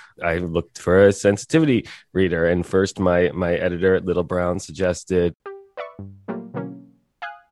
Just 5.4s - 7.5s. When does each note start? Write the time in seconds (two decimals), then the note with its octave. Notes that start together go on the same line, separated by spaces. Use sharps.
5.46 G4
5.77 B4 D5 E5 C#6
5.99 G2
6.28 A#2 F#3 G3 A3 A#3 F4
6.54 B2 D3 E3 F#3 A#3 C#4
7.22 F5 G#5 D#6 F#6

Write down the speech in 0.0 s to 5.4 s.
I looked for a sensitivity reader, and first my my editor at Little Brown suggested.